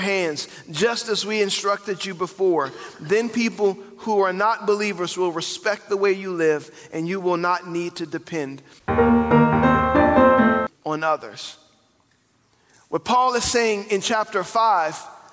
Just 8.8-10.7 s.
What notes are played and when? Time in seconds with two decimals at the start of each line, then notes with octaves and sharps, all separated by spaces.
8.88 D#2
8.98 A#3 A#4
9.09 A#3
9.31 D#3 A#3 A#4
9.52 D#2
9.63 C4 C5
9.74 D#2
9.95 F2 D4 D5
10.16 F2 C4 C5
10.38 A3 C4 C5